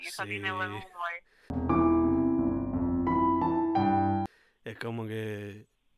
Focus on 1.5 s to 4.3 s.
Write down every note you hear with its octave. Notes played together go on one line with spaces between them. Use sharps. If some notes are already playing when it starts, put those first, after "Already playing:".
Already playing: E1 C3
E3 D6
C3
G1
F2
E3 B5
E3 A5
G2 G5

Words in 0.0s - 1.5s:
Esa Sí. tiene buen humor.